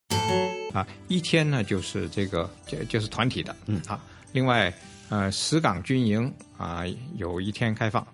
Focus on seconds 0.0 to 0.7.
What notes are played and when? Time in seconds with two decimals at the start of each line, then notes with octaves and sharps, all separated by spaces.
0.10 G#2 A4
0.28 F#3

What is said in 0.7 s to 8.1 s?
啊，一天呢就是这个就就是团体的。嗯。啊，另外呃，石港军营啊有一天开放。